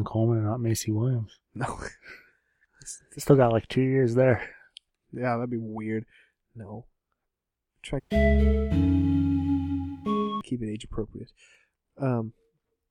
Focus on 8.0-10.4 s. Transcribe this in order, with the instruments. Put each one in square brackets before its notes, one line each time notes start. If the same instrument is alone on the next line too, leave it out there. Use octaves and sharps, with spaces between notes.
[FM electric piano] C#2 G#3 [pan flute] E5
[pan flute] A4
[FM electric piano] F2 D#3 [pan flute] C#4
[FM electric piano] G#3 [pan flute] C#6